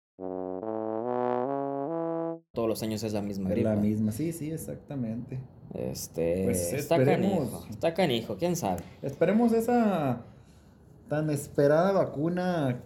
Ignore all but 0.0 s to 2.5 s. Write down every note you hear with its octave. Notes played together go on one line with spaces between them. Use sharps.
F#2
A2
B2
C#3
E3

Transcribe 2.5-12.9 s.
todos los años es la misma es gripa. la misma, sí, sí, exactamente. Este, Pues está canijo, está canijo, quién sabe. Esperemos esa tan esperada vacuna